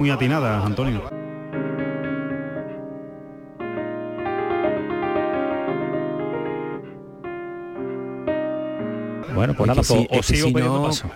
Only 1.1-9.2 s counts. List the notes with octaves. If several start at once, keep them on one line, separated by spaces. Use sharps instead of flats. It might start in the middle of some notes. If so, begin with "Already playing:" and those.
Already playing: C3 D#3 G#3 D#4
C3 D#3 G#3 C#4
C#4
C#4
C#4
C#3 G3 D#4
A#2 G#3 F4
D#4
F4
G4
G#4
F4
C#3 G#3 D#4
D#4
F4
G4
D#4
C#4
D#4
C3 D#3 G#3 F4
D#4
D#4
G#4
A#4
G#4
C#3 G3
F4
C3 G3
D#4
A#2 G#3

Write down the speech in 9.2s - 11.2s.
Bueno, pues Es nada, pues, si- os sigo si no, paso.